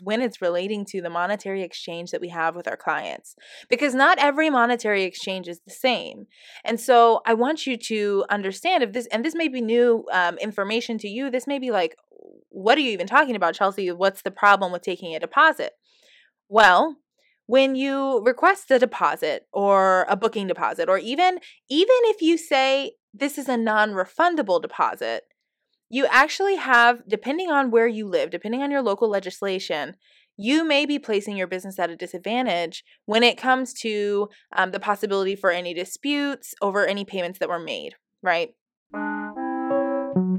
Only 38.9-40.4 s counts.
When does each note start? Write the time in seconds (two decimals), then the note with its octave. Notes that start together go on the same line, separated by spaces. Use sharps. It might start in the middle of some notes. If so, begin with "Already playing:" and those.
38.93 G#3 D4
39.35 C4 E4
39.70 C#5
40.16 F#3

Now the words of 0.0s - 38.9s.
when it's relating to the monetary exchange that we have with our clients. Because not every monetary exchange is the same. And so I want you to understand if this, and this may be new um, information to you, this may be like, what are you even talking about, Chelsea? What's the problem with taking a deposit? Well, when you request a deposit or a booking deposit or even even if you say this is a non-refundable deposit you actually have depending on where you live depending on your local legislation you may be placing your business at a disadvantage when it comes to um, the possibility for any disputes over any payments that were made right?